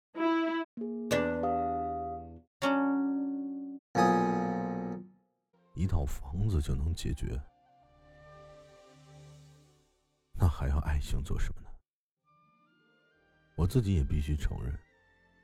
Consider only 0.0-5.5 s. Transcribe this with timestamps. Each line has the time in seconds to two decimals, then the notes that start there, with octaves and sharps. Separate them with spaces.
0.18 E4
0.77 A#3 G#4
1.11 E2 D4 B4
1.43 G4 F5 D#6
2.62 F#3 C#4 D4
3.95 B1 A#2 F3 G#5 D#6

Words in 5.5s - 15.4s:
一套房子就能解决？那还要爱情做什么呢？我自己也必须承认，